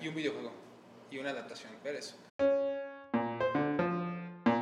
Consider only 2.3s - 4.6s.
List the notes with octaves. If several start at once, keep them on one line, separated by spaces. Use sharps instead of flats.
C#4
A#2
C5
D3
F3
A#2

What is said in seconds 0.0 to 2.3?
Y un videojuego. Y una adaptación. Ver eso.